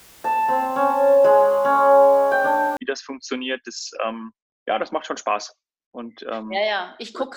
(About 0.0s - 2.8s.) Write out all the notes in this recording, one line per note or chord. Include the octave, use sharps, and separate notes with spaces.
A5
C4
C#4
G#3
C#4
G5
D4